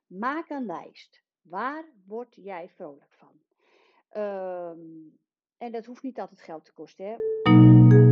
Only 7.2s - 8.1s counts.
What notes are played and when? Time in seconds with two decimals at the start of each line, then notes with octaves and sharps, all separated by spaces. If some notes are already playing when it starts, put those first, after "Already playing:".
Already playing: A4
7.46 B2 F#3 A#3 D#4
7.91 G#4